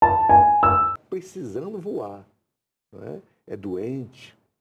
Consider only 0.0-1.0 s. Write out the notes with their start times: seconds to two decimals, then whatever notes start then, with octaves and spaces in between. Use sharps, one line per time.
0.02 A5
0.29 G#5
0.63 E6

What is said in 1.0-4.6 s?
tá precisando voar. Né? É doente,